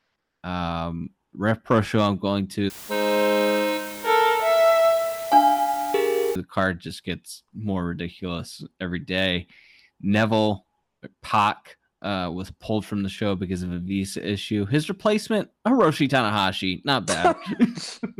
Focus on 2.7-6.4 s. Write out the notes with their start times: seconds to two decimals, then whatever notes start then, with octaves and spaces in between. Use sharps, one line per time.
2.91 G#3 D#4 C5 E6
4.04 A4 A#4
4.42 E5
5.32 D4 F5 G#5
5.94 G4 G#4 A#4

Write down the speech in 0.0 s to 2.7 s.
Um, RevPro Show I'm going to.